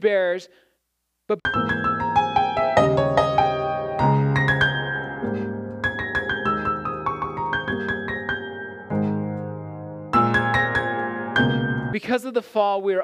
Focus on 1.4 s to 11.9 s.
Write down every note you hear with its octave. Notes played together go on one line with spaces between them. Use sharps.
G6
G#2 E3 A#3 E6
G#6
E6
A#5
G#5
G5
E5
D#2 C#3 G3 D#5
C#5
D#5
G5
C#2 C#3 G#3 A#5
A#6
G#6
G6
G#2 G3 A#3
G#6
A#6
G#6
G6
D#2 D#3 G#3 E6
E6
D#6
C#6
C#6
A#5
G6
G2 G3 A#3 G#6
G#6
A#6
G6
G#2 D#3 G#3
A#2 G#3 E6
G#6
A#6
G#6
C#2 B2 A#3 G6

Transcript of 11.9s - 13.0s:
because of the fall, we are